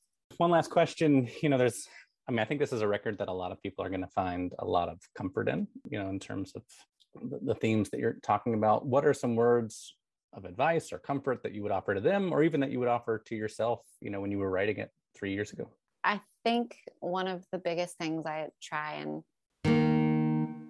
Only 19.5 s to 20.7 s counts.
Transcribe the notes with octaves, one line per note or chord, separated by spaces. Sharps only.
D#3 A#3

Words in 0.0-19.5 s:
One last question, you know, there's I mean, I think this is a record that a lot of people are going to find a lot of comfort in, you know, in terms of the themes that you're talking about. What are some words of advice or comfort that you would offer to them, or even that you would offer to yourself, you know, when you were writing it three years ago? I think one of the biggest things I try and